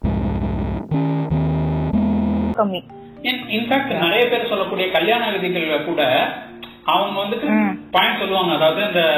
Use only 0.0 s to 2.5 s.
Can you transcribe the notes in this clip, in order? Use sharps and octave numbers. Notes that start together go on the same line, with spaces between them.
C2 F2 G#2
D#3 C#4
D#2 D#3 A3 C4
E2 G#3 A#3 B3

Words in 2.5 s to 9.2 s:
கம்மி இன்ஃபேக்ட் நிறைய பேர் சொல்லக்கூடிய கல்யாண விதிகள்ல கூட அவங்க வந்துட்டு. பாயிண்ட் சொல்லுவாங்க. அதாவது இந்த